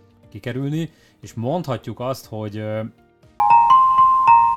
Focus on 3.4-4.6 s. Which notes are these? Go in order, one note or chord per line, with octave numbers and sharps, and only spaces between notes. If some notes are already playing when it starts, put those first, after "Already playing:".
Already playing: G#5 A#5 C6
A#5
C6
C6
A#5